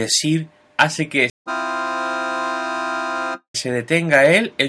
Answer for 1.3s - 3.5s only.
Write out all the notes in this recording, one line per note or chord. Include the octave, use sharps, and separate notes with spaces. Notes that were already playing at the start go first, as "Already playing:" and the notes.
C4 E4 F4 C5 D#6 F6